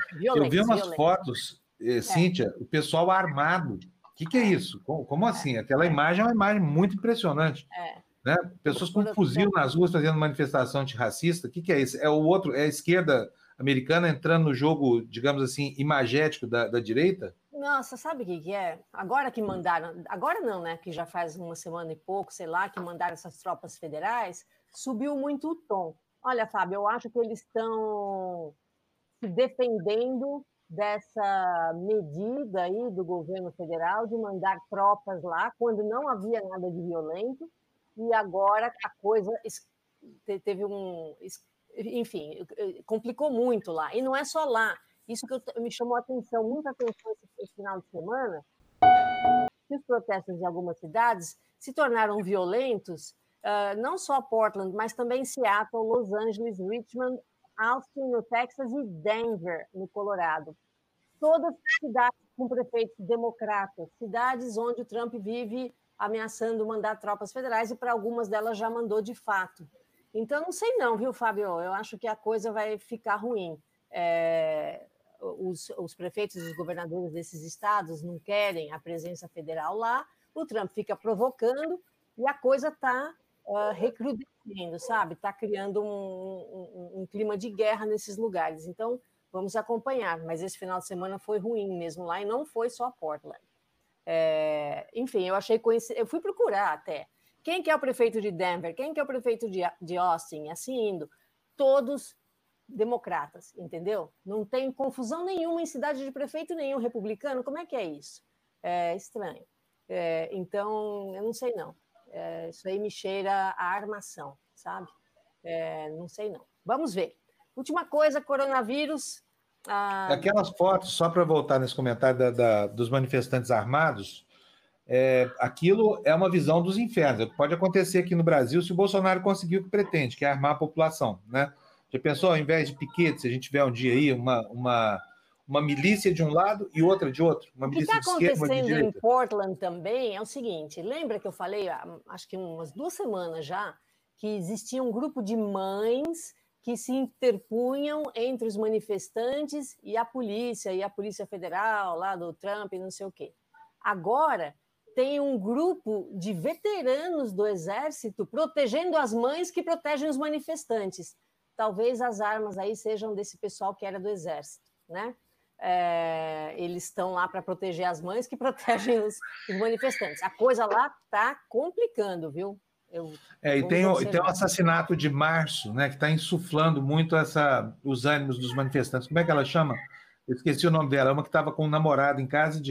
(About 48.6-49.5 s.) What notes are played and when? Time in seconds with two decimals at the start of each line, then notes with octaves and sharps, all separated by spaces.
48.82 F#5
49.25 F#5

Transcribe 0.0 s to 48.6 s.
violentos, eu vi umas violentos. fotos, eh, é. Cíntia, o pessoal armado. O que, que é isso? Como, como assim? Aquela imagem é uma imagem muito impressionante. É. Né? Pessoas com fuzil nas ruas fazendo manifestação antirracista. O que, que é isso? É o outro, é a esquerda americana entrando no jogo, digamos assim, imagético da, da direita? Nossa, sabe o que, que é? Agora que mandaram, agora não, né? Que já faz uma semana e pouco, sei lá, que mandaram essas tropas federais, subiu muito o tom. Olha, Fábio, eu acho que eles estão se defendendo dessa medida aí do governo federal de mandar tropas lá quando não havia nada de violento e agora a coisa teve um. Enfim, complicou muito lá. E não é só lá. Isso que eu, me chamou a atenção, muita atenção esse, final de semana,